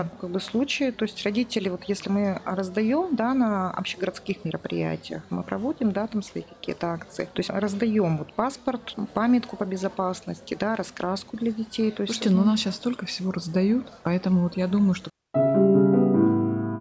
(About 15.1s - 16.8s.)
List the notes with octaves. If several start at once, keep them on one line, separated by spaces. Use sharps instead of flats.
C#3 E5
G3
C#3
B3
A2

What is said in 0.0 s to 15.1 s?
да, как бы случаи. То есть родители, вот если мы раздаем, да, на общегородских мероприятиях, мы проводим, да, там свои какие-то акции. То есть раздаем вот паспорт, памятку по безопасности, да, раскраску для детей. То есть, Слушайте, ну у нас сейчас столько всего раздают, поэтому вот я думаю, что